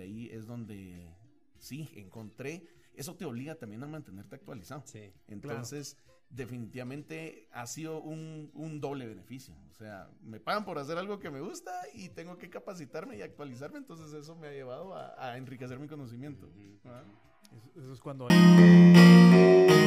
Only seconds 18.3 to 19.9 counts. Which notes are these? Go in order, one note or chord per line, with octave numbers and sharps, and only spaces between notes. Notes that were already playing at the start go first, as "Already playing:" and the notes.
Already playing: F3 G#3 D#4
F2
F3 A#3 C#4
F#2
D#3 G#3